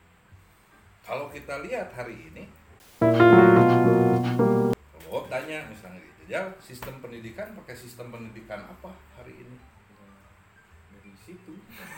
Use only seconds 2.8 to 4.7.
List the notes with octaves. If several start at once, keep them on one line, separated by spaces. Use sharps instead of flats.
A#2 E4
F4
F#3 A3
F#4
B2 F4
F#3 A#3
B2
G3 A#3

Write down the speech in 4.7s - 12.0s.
Bob tanya misalnya gitu, ya sistem pendidikan pakai sistem pendidikan apa hari ini? Dari situ.